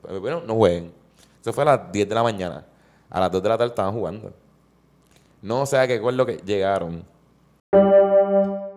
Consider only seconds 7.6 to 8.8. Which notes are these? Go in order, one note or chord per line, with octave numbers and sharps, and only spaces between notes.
G3